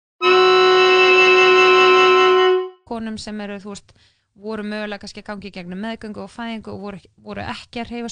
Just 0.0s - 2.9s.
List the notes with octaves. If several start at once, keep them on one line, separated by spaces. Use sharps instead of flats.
F#4 C6 E6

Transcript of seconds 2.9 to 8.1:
konum sem eru, þú veist, voru mögulega kannski að gangi gegnum meðgöngu og fæðingu og voru, voru ekki að reyfa